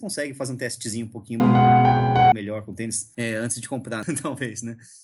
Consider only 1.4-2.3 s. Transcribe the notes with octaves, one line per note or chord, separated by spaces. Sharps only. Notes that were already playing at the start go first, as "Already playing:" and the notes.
Already playing: B2 G#3 B3 F5
F#5
G5
F#5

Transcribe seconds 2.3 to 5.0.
melhor com o tênis é, antes de comprar, talvez, né?